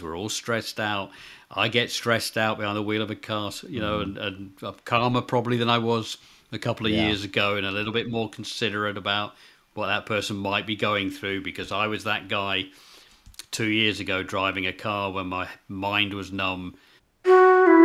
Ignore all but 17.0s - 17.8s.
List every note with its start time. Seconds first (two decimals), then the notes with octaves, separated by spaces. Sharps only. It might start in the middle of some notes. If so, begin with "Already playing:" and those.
17.26 F#4
17.66 E4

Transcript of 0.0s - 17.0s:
We're all stressed out. I get stressed out behind the wheel of a car, you know, mm. and, and calmer probably than I was a couple of yeah. years ago, and a little bit more considerate about what that person might be going through because I was that guy two years ago driving a car when my mind was numb.